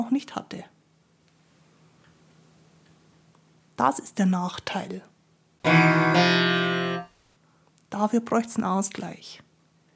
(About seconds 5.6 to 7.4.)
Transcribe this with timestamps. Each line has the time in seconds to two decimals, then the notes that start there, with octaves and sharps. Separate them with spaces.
5.64 B2 D#3 E3
6.14 C3 F3